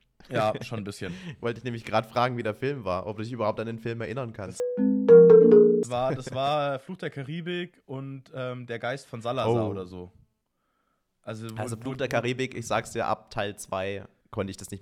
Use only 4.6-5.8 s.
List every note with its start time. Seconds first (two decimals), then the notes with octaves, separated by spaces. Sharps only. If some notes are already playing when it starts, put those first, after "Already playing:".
Already playing: B4
4.77 G#3 C4
5.09 F3 A#4
5.30 A4
5.41 A#3 D4
5.52 G#4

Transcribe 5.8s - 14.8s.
Das war, das war Fluch der Karibik und ähm, der Geist von Salazar oh. oder so. Also, also Fluch der Karibik, ich sag's dir, ab Teil 2 konnte ich das nicht